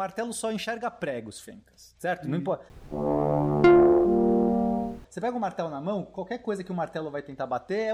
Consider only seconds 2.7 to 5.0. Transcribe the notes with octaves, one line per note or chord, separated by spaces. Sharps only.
D2
F4
G3 A#3